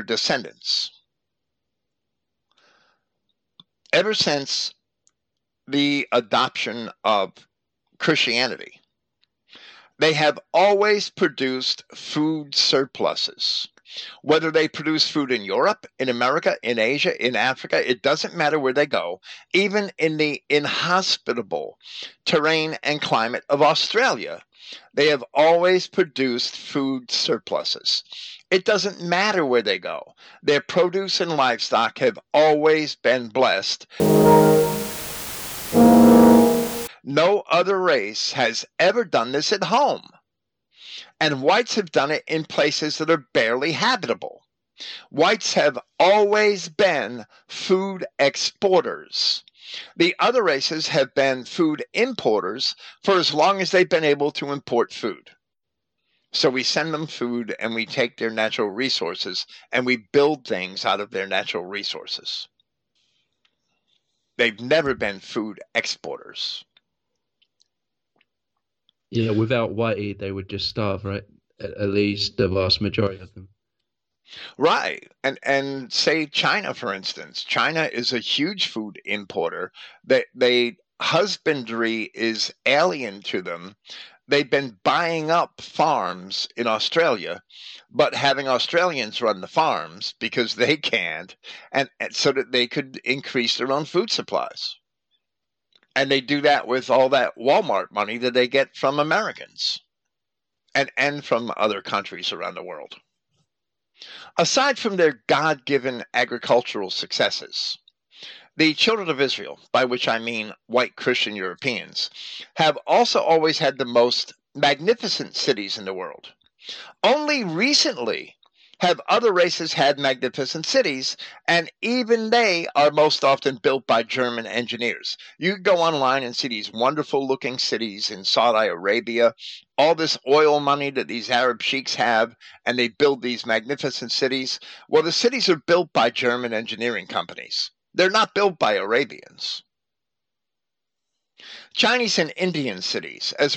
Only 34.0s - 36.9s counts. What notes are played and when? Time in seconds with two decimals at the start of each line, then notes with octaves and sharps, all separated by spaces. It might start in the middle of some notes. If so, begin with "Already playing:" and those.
Already playing: F#2 D#3 G#3
34.19 A#4
35.73 G#2 E3 A#3